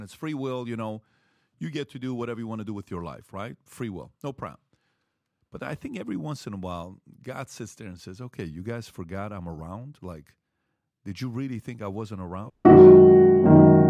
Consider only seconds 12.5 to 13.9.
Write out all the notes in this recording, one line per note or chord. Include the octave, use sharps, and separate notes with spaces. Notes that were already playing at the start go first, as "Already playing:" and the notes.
F#2 D#3 G#3 F#4
F#2 D#3 G#3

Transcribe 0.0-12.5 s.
It's free will. You know, you get to do whatever you want to do with your life, right? Free will. No problem. But I think every once in a while, God sits there and says, okay, you guys forgot I'm around? Like, did you really think I wasn't oh, around?